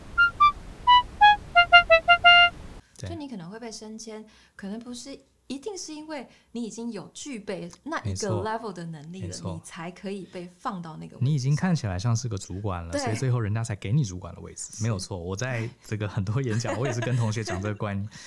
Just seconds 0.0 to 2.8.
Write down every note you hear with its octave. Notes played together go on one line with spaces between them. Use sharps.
F6
D6
B5
G#5
F5
F5
E5
F5
F5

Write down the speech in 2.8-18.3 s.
就你可能会被升迁，可能不是 一定是因为你已经有具备那一个 level 的能力了，你才可以被放到那个位置。你已经看起来像是个主管了，所以最后人家才给你主管的位置， 没有错。我在这个很多演讲，我也是跟同学讲这个观念，